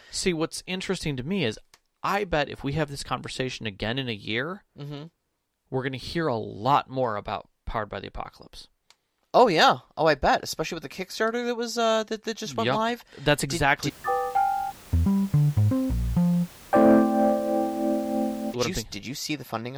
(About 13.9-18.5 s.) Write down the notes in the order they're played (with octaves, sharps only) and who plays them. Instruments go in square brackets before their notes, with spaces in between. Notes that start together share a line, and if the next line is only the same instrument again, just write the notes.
[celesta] B4 G5 G#5 D6 D#6 A6
G5 G#5 F6
[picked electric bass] E2
G3
D3
G#2
C4
A#1
F3
[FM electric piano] A3 C4 E4 C5 D5 G5